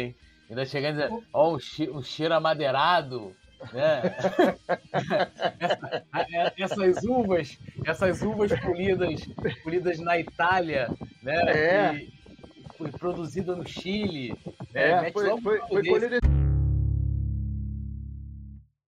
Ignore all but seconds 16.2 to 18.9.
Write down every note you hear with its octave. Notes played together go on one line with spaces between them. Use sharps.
C#2 G#2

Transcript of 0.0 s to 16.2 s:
hein? Ainda chegando e dizendo, ó, cheiro, um cheiro amadeirado, né? essas uvas, essas uvas polidas, polidas na Itália, né? É. E, foi produzida no Chile. Né? É, foi, foi, foi colhida em